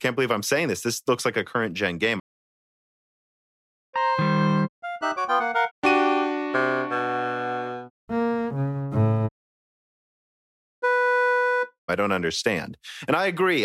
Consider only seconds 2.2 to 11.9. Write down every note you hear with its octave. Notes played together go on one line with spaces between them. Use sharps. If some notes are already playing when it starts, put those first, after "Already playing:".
C5 A#5
D#3 G3
F5
D#4 G4 E5 F#6
F#4 C#5 D6
B3 F4 G5
A#3 F#5
A#4 F5 F#5
D4 F#4 G4 D#7
C3
B2
A#3
C#3
A2
B4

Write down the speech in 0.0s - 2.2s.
can't believe I'm saying this. This looks like a current gen game.